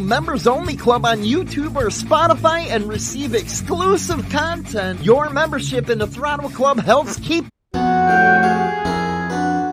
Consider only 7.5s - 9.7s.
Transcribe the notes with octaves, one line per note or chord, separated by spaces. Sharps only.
F2 B3 F#4
C2 A2 F5 G5
G4 G#4 F5
F2 E4 A#4
D4 F#4 B4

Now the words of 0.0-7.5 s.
Members Only Club on YouTube or Spotify and receive exclusive content. Your membership in the Throttle Club helps keep